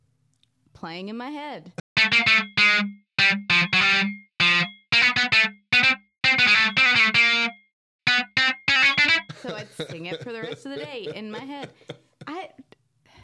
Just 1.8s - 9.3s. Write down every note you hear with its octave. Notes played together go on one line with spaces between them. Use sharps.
A3
A#3
A3
G#3
G3
F3
F#3
G3
F3
A#3
B3
B3
A3
B3
C4
C4
B3
G#3
A3
C4
B3
A#3
A3
A#3
B3
C4
C#4
C4
C#4
D4
E4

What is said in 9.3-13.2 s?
So I'd sing it for the rest of the day in my head. I